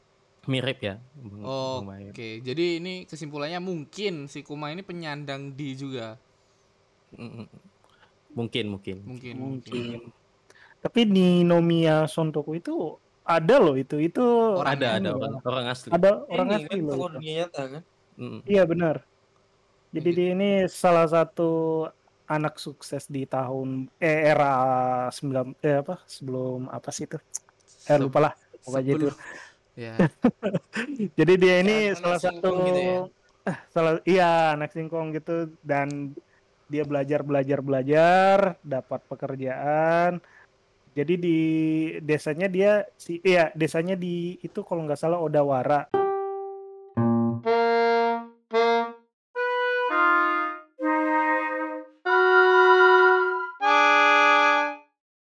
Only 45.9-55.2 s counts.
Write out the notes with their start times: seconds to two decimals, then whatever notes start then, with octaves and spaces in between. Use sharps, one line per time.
45.94 G4
46.97 A#2
47.46 A#3
48.53 A#3
49.36 B4
49.90 D#4 F4
50.79 D#4 C5
52.06 F#4 B5 F6
53.62 D4 G#4 G#5